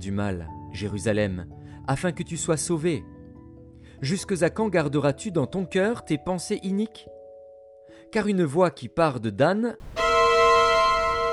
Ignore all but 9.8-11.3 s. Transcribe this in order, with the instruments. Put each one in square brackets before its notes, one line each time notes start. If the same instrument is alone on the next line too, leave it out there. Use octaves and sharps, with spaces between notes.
[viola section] A#4 E5 C6